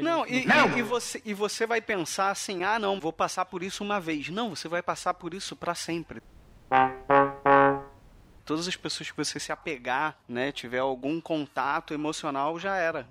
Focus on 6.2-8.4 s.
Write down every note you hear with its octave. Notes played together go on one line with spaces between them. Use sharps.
C3
C#3
C#3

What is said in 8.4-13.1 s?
Todas as pessoas que você se apegar, né, tiver algum contato emocional, já era.